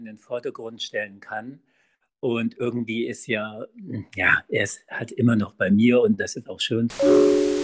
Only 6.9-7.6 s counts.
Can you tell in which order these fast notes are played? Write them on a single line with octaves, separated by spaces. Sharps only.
C#5 D4 F#4 G#4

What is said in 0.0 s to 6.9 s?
den Vordergrund stellen kann. Und irgendwie ist ja, ja, er ist halt immer noch bei mir und das ist auch schön